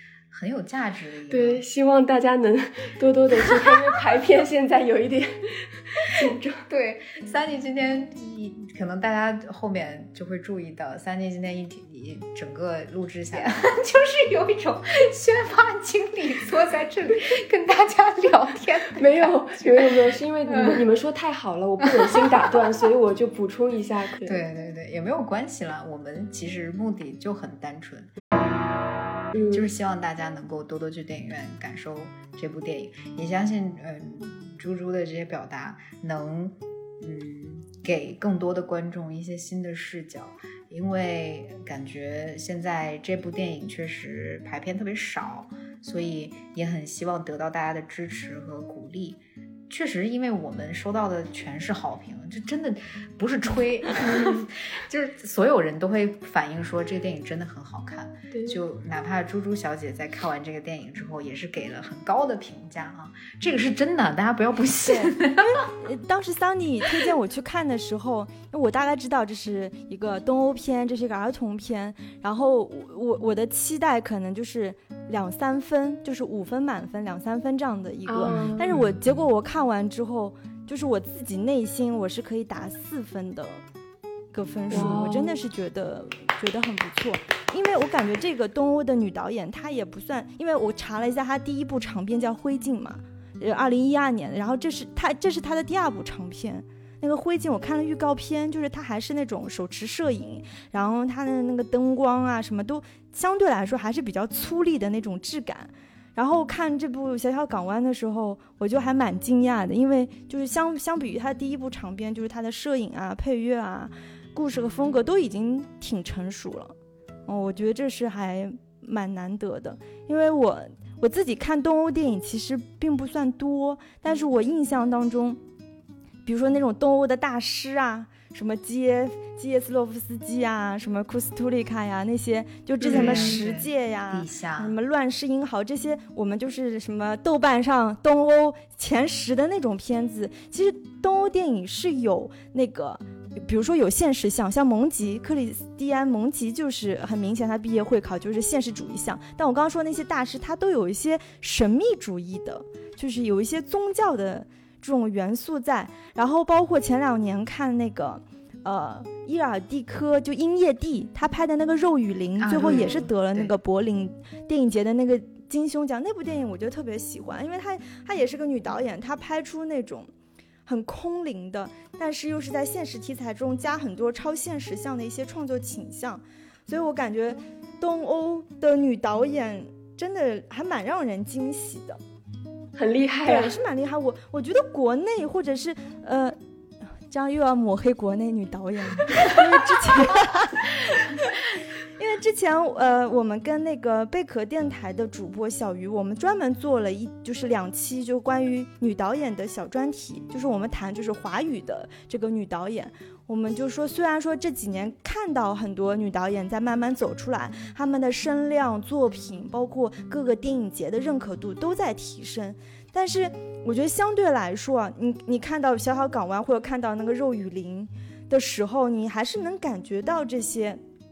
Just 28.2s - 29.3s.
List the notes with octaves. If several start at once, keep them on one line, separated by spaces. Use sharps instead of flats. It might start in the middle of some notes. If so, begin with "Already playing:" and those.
F#2 B2 F3 E4 D5 C6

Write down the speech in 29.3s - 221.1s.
就是希望大家能够多多去电影院感受这部电影。也相信，嗯，猪猪的这些表达能，嗯，给更多的观众一些新的视角。因为感觉现在这部电影确实排片特别少，所以也很希望得到大家的支持和鼓励。确实，因为我们收到的全是好评，这真的不是吹，就是所有人都会反映说这个电影真的很好看。就哪怕猪猪小姐在看完这个电影之后，也是给了很高的评价啊，这个是真的，大家不要不信。当时桑尼推荐我去看的时候，我大概知道这是一个东欧片，这是一个儿童片，然后我我的期待可能就是两三分，就是五分满分两三分这样的一个，但是我结果我看。看完之后，就是我自己内心我是可以打四分的个分数，我真的是觉得觉得很不错，因为我感觉这个东欧的女导演她也不算，因为我查了一下，她第一部长片叫《灰烬》嘛，呃，二零一二年的，然后这是她这是她的第二部长片，那个《灰烬》我看了预告片，就是她还是那种手持摄影，然后她的那个灯光啊什么都相对来说还是比较粗粝的那种质感。然后看这部《小小港湾》的时候，我就还蛮惊讶的，因为就是相相比于他第一部长片，就是他的摄影啊、配乐啊、故事和风格都已经挺成熟了。哦，我觉得这是还蛮难得的，因为我我自己看东欧电影其实并不算多，但是我印象当中，比如说那种东欧的大师啊。什么基耶基耶斯洛夫斯基啊，什么库斯图里卡呀，那些就之前的十戒呀，什么乱世英豪这些，我们就是什么豆瓣上东欧前十的那种片子。其实东欧电影是有那个，比如说有现实像，像蒙吉克里斯蒂安蒙吉就是很明显，他毕业会考就是现实主义像。但我刚刚说那些大师，他都有一些神秘主义的，就是有一些宗教的。这种元素在，然后包括前两年看那个，呃伊尔蒂科就英叶蒂他拍的那个《肉与灵》，啊最后也是得了那个柏林电影节的那个金熊奖。那部电影我就特别喜欢，因为她她也是个女导演，她拍出那种很空灵的，但是又是在现实题材中加很多超现实向的一些创作倾向，所以我感觉东欧的女导演真的还蛮让人惊喜的。很厉害对，是蛮厉害。我我觉得国内或者是呃，这样又要抹黑国内女导演了，因为之前，因为之前呃，我们跟那个贝壳电台的主播小鱼，我们专门做了一就是两期就关于女导演的小专题，就是我们谈就是华语的这个女导演。我们就说，虽然说这几年看到很多女导演在慢慢走出来，她们的声量、作品，包括各个电影节的认可度都在提升，但是我觉得相对来说，你你看到小小港湾或者看到那个肉与灵的时候，你还是能感觉到这些